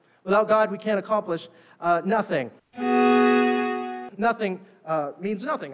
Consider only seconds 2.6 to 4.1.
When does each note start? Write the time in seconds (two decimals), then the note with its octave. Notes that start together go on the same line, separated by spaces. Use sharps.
2.78 B3 F#4 G#4